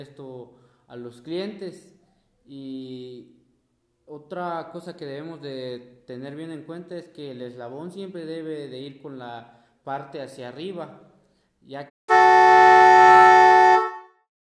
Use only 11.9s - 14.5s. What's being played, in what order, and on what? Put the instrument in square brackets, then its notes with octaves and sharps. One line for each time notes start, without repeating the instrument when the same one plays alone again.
[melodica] F#4 A4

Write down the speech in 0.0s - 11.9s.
esto a los clientes. Y otra cosa que debemos de tener bien en cuenta es que el eslabón siempre debe de ir con la parte hacia arriba ya